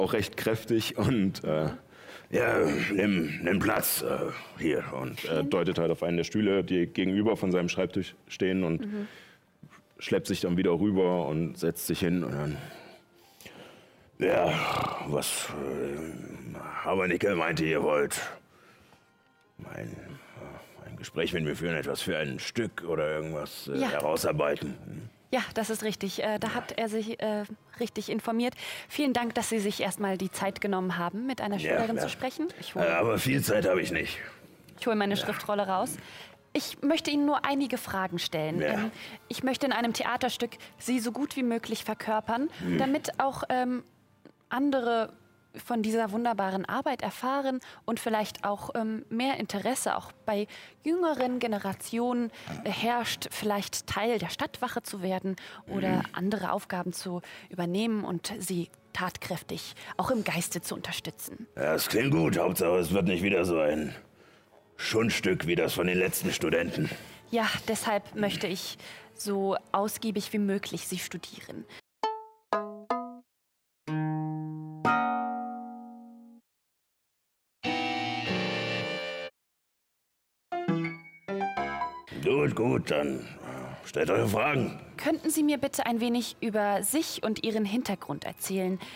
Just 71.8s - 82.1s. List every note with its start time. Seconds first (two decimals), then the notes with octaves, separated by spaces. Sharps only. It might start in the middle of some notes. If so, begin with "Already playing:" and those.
72.03 A4
72.53 G#3 E5
72.90 B3 F5
73.88 D#3
74.85 A#3 C#4 D#5 F#5 A#5 D#6 F6
77.65 A#2 B3 D#4 E4 F#5 G5
78.27 D#3 F#3 G#3 A4 C5 D5 G5
80.52 F4
80.68 E3
80.84 C#7
81.28 G3
81.41 G5
81.57 C#2
81.81 B5